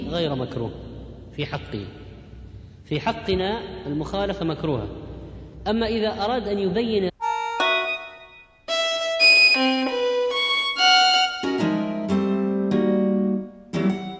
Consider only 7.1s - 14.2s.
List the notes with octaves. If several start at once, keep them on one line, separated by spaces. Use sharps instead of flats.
A#4 A5
F#4 E5 D#6
E5
D#7
C4
B4
C#6
F#5 F6
C#4 F#4 A#4 D#5
F3 G#3 D#4 A#4 E5
G3 A3 C4 C5
G3 A#3 D#4 F#4
F#3 G3 A3 A#3 C4 E4
F#5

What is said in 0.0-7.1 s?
غير مكروه. في حقه. في حقنا المخالفة مكروهة. أما إذا أراد أن يبين